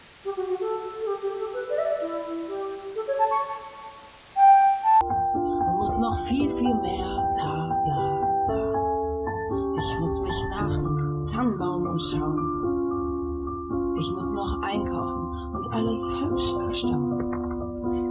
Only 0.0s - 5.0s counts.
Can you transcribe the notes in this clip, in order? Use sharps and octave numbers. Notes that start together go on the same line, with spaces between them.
G4
F#4
F#4
A4
A4
G4
G4
A4
B4
D5
E5
D5
E4
G4
A4
C#5
A5
C#6
G5
A5